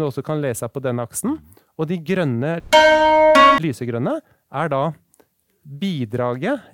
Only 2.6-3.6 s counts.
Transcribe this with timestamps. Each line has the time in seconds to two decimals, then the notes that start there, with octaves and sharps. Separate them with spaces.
2.73 D#4
3.35 C#4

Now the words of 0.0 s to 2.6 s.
du også kan lese på denne aksen. Og de grønne,